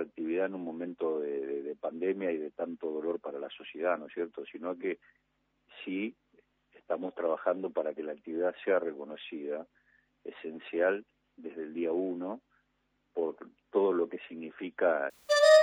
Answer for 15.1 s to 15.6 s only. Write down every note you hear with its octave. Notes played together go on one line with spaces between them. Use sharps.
D5
D#5